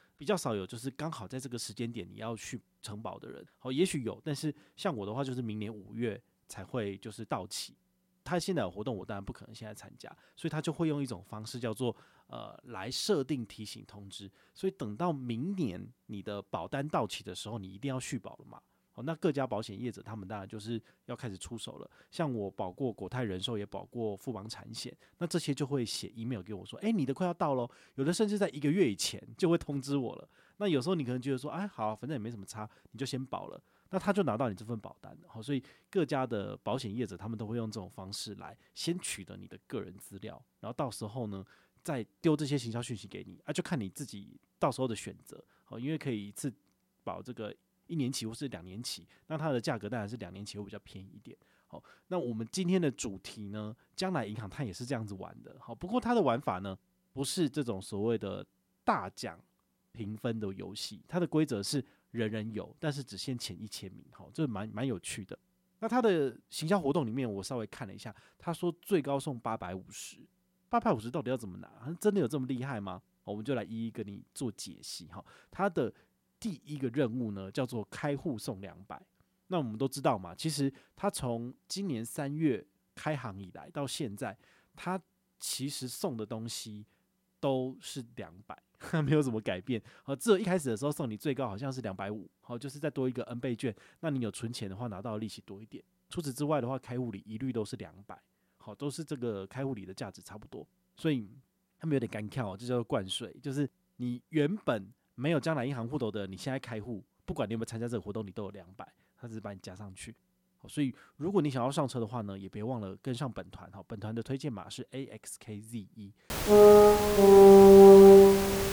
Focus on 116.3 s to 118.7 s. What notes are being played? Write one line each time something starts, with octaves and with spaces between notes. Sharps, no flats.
G#3
G3